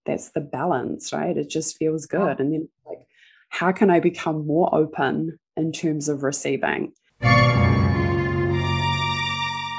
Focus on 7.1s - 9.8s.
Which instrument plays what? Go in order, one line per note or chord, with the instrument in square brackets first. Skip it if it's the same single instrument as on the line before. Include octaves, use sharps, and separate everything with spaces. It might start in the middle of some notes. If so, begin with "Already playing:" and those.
[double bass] G#1 B2 [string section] D5 F5 C#6
[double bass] F#1 [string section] C#2 F#2
[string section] F4
A#5 D6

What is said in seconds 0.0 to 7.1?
That's the balance, right? It just feels good. And then, like, how can I become more open in terms of receiving?